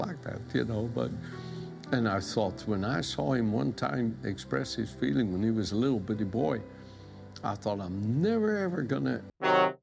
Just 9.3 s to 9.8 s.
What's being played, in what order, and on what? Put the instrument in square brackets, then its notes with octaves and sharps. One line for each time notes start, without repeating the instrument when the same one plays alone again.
[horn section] C3 D#3 F#3